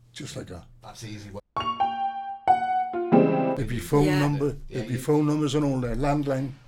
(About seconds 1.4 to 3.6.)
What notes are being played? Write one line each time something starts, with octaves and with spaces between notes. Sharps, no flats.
C#6 F7
G5
F#5
F4
C#3 E3 G3 G#3 C4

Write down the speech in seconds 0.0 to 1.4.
just like that. That's the easy way.